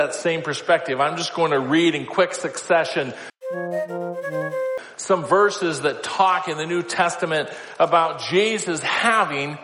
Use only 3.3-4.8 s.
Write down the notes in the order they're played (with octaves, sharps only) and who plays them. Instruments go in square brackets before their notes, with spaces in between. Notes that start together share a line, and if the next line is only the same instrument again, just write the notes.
[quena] C5
[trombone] F3 [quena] C#5
[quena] D#5
[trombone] F3 [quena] A#4
[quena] A#4
C5
[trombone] D#3 [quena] C#5
[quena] C5
C#5
C5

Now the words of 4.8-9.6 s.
some verses that talk in the New Testament about Jesus having